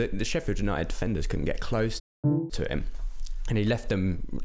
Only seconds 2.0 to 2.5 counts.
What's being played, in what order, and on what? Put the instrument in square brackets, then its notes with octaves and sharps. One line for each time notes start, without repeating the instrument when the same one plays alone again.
[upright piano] D3
E3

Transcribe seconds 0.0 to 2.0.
the, the Sheffield United defenders couldn't get close